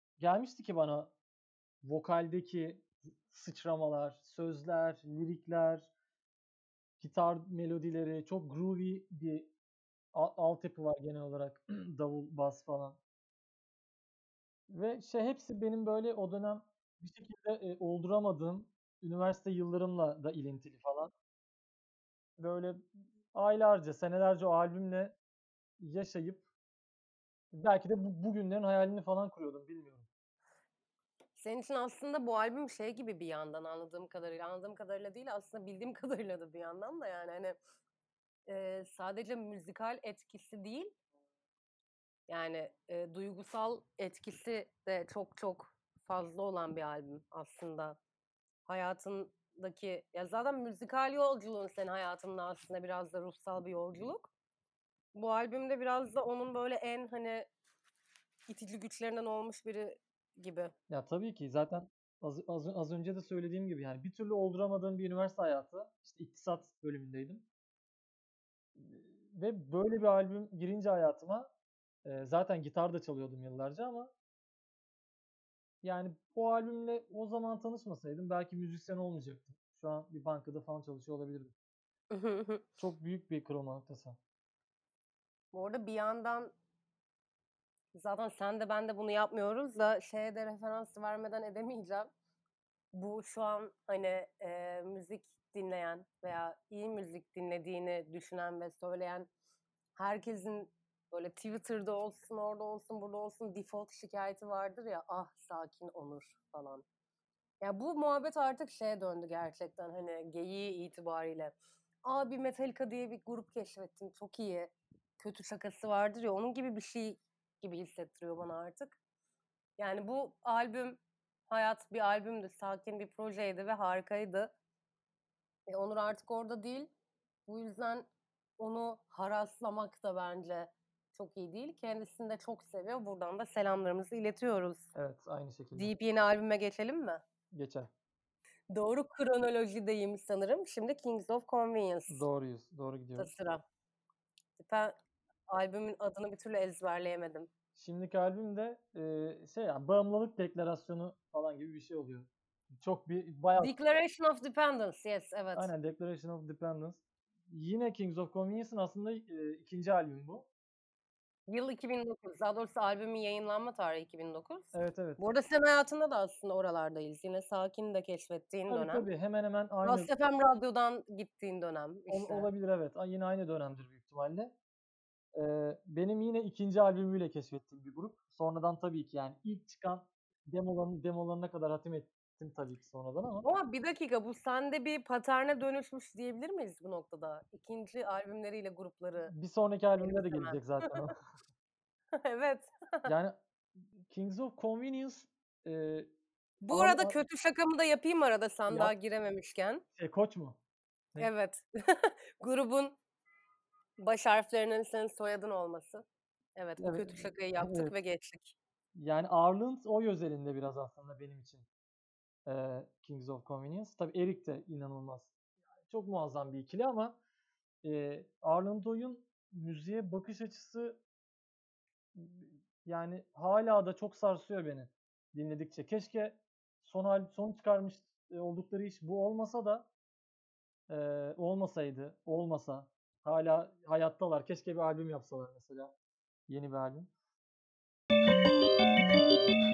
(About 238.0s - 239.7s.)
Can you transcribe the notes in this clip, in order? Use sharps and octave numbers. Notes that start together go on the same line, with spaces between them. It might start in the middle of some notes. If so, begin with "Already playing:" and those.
A3 D5
F#3 C5
D4 C5
G4 D#5
A3 F#5
F#3
D5
D4 D#5
G4
A3 D#5